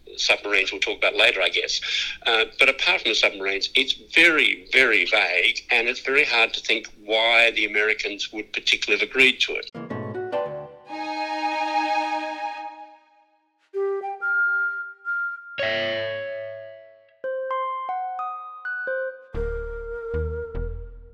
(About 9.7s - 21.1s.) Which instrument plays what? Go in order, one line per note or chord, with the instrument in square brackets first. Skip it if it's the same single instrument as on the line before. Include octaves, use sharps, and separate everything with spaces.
[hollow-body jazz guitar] C#2 E3 A#3
G#2 B2 A3 C#4
F#4
B4 D5 G5 A5 C6
D2
[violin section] D#4 G#5
[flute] G4
G5
F6
F6
[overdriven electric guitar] C#5 E5
[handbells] C5
C6
F#5
D#6
F#6
C5
[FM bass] D1 [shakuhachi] A#4
[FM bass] D#2
E1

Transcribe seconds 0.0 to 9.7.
submarines we'll talk about later, I guess. Uh, but apart from the submarines, it's very, very vague, and it's very hard to think why the Americans would particularly have agreed to it.